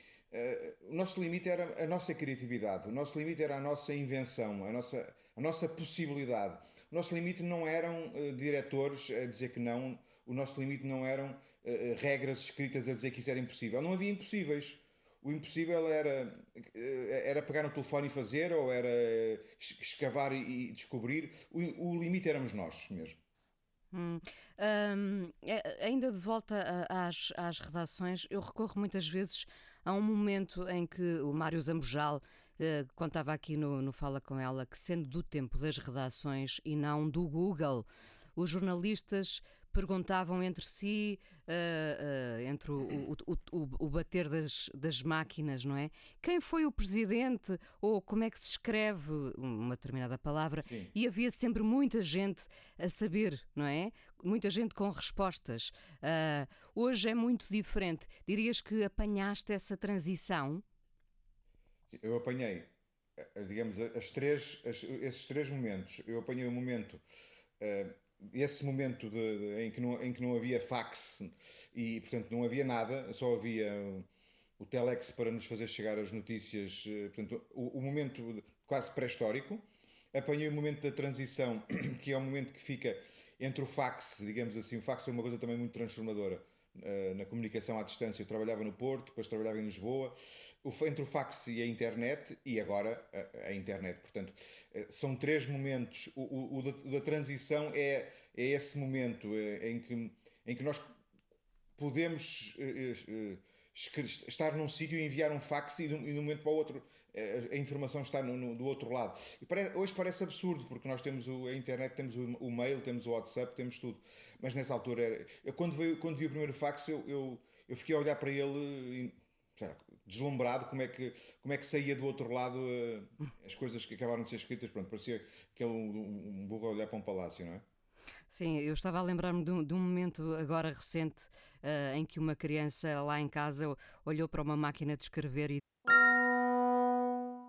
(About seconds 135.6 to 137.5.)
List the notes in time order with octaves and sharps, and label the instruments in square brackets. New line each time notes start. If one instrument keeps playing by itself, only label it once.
[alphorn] B3 [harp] F6 A#6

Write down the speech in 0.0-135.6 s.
Uh, o nosso limite era a nossa criatividade, o nosso limite era a nossa invenção, a nossa, a nossa possibilidade. O nosso limite não eram uh, diretores a dizer que não, o nosso limite não eram uh, regras escritas a dizer que isso era impossível. Não havia impossíveis. O impossível era, era pegar no telefone e fazer, ou era escavar e, descobrir. O, o limite éramos nós mesmo. Hum. Um, ainda de volta às, às redações, eu recorro muitas vezes a um momento em que o Mário Zambojal uh, contava aqui no, no Fala Com Ela que, sendo do tempo das redações e não do Google, os jornalistas perguntavam entre si, uh, uh, entre o, o, o, o, bater das, das máquinas, não é? Quem foi o presidente ou como é que se escreve uma determinada palavra? Sim. E havia sempre muita gente a saber, não é? Muita gente com respostas. Uh, hoje é muito diferente. Dirias que apanhaste essa transição? Eu apanhei, digamos, as três, as, esses três momentos. Eu apanhei o momento esse momento de, de, em, que não, em que não havia fax e, portanto, não havia nada, só havia o telex para nos fazer chegar as notícias, eh, portanto, o, o momento quase pré-histórico. Apanhei o momento da transição, que é o momento que fica entre o fax, digamos assim, o fax é uma coisa também muito transformadora eh, na comunicação à distância. Eu trabalhava no Porto, depois trabalhava em Lisboa, entre o fax e a internet, e agora a, a internet. Portanto, eh, são três momentos. O, o, o da, da, transição é, é esse momento eh, em que, em que nós podemos estar num sítio e enviar um fax e de um, momento para o outro eh, a informação está no, no, do outro lado. E parece, hoje parece absurdo, porque nós temos o, a internet, temos o, o, mail, temos o WhatsApp, temos tudo. Mas nessa altura, era, eu, quando, veio, quando vi o primeiro fax, eu, eu, eu fiquei a olhar para ele deslumbrado como é, que, como é que saía do outro lado uh, as coisas que acabaram de ser escritas. Pronto, parecia que um, um burro a olhar para um palácio, não é? Sim, eu estava a lembrar-me de, um, de, um momento agora recente uh, em que uma criança lá em casa olhou para uma máquina de escrever e